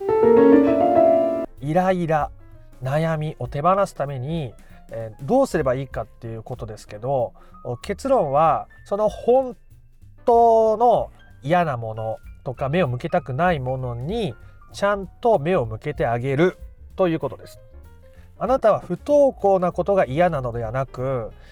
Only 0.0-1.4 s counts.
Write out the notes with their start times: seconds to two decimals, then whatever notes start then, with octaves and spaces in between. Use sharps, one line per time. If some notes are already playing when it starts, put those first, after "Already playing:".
Already playing: G4
0.09 A4
0.23 A#3 A#4
0.37 C#4 C#5
0.52 D4 D5
0.67 E4 E5
0.80 F4 F5
0.95 E4 E5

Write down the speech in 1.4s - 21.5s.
イライラ、悩みを手放すために、えー、どうすればいいかっていうことですけど結論はその本当の嫌なものとか目を向けたくないものにちゃんと目を向けてあげるということです。あなたは不登校なことが嫌なのではなく